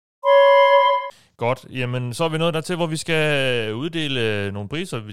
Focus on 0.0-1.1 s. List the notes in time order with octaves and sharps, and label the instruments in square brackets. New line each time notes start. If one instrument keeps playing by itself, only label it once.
[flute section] C#5 B5 C6